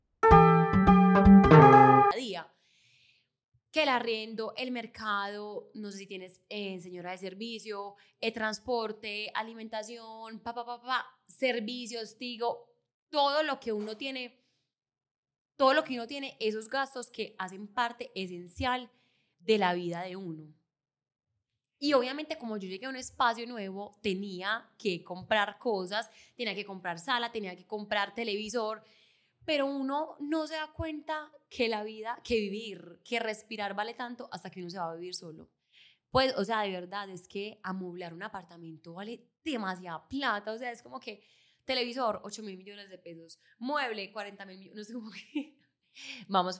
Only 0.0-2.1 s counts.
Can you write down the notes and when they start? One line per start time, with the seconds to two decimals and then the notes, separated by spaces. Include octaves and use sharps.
0.23 A4
0.31 E3 G4
0.73 F#3
0.87 F#3 G4
1.15 G3
1.25 G3
1.44 C3 G4
1.51 D#3 A4
1.59 C3 G4
1.72 G4